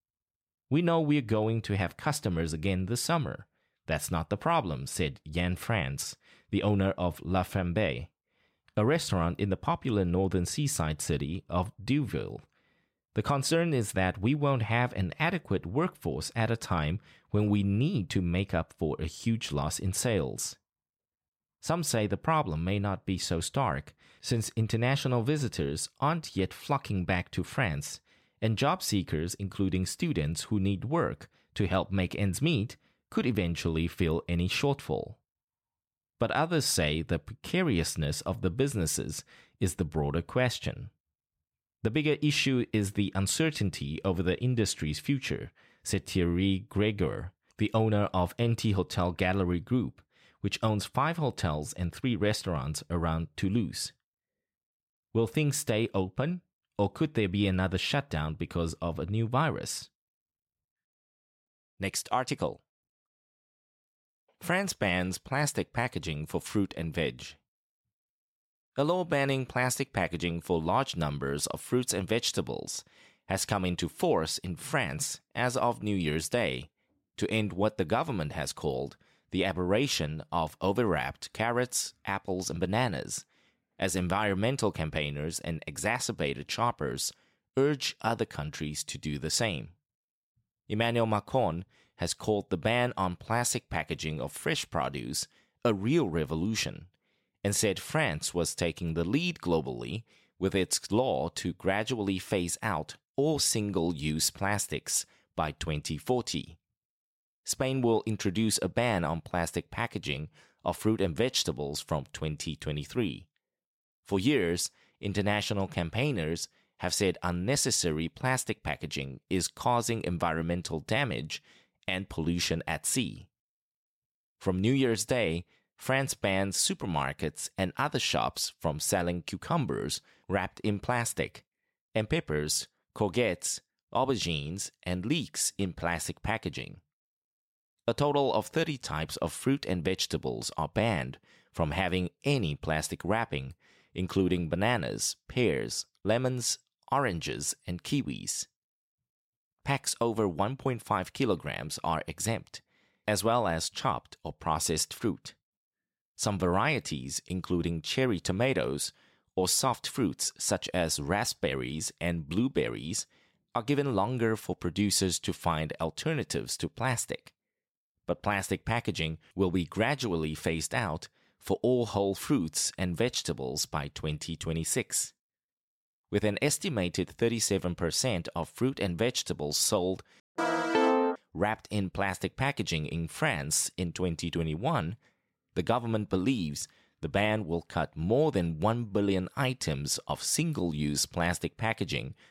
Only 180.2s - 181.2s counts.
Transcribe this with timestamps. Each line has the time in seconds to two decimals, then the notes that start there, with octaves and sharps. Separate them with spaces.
180.38 E3 F3 A#3 D#4 E4
180.75 C4 A4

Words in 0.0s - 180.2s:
We know we're going to have customers again this summer. That's not the problem, said Yan France, the owner of La Flambe, a restaurant in the popular northern seaside city of Deauville. The concern is that we won't have an adequate workforce at a time when we need to make up for a huge loss in sales. Some say the problem may not be so stark, since international visitors aren't yet flocking back to France, and job seekers, including students who need work to help make ends meet, could eventually fill any shortfall. But others say the precariousness of the businesses is the broader question. The bigger issue is the uncertainty over the industry's future, said Thierry Gregor, the owner of NT Hotel Gallery Group, which owns five hotels and three restaurants around Toulouse. Will things stay open, or could there be another shutdown because of a new virus? Next article France bans plastic packaging for fruit and veg. A law banning plastic packaging for large numbers of fruits and vegetables has come into force in France as of New Year's Day to end what the government has called the aberration of overwrapped carrots, apples, and bananas, as environmental campaigners and exacerbated shoppers urge other countries to do the same. Emmanuel Macron has called the ban on plastic packaging of fresh produce a real revolution and said France was taking the lead globally with its law to gradually phase out all single use plastics by 2040. Spain will introduce a ban on plastic packaging of fruit and vegetables from 2023. For years, international campaigners have said unnecessary plastic packaging is causing environmental damage and pollution at sea. From New Year's Day, France bans supermarkets and other shops from selling cucumbers wrapped in plastic, and peppers, courgettes, aubergines, and leeks in plastic packaging. A total of 30 types of fruit and vegetables are banned from having any plastic wrapping, including bananas, pears, lemons, oranges, and kiwis. Packs over 1.5 kilograms are exempt, as well as chopped or processed fruit. Some varieties, including cherry tomatoes or soft fruits such as raspberries and blueberries, are given longer for producers to find alternatives to plastic but plastic packaging will be gradually phased out for all whole fruits and vegetables by 2026. With an estimated 37% of fruit and vegetables sold